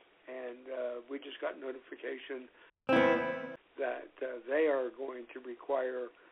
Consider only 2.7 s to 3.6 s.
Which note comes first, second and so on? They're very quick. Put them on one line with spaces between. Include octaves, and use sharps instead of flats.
C4 E4 B3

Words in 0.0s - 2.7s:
and uh, we just got notification